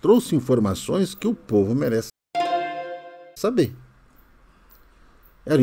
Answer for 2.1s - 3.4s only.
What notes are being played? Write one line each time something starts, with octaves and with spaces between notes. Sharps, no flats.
F5
F4
C5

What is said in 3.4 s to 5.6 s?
saber. Eram